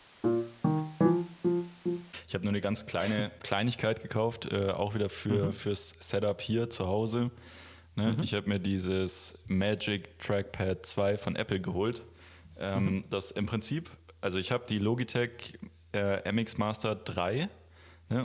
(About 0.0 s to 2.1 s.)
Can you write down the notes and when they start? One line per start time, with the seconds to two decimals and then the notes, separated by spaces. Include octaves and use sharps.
0.24 A#2
0.64 D#3
1.00 E3
1.05 F3
1.44 F3
1.85 F3